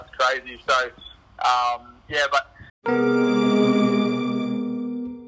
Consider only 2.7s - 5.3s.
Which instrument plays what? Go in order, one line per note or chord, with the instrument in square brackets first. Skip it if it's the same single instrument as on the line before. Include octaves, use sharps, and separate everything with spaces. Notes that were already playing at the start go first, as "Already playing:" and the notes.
[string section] C3 G#3 D6 [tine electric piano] B3 A#4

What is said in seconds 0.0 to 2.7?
It's crazy. So um, yeah, but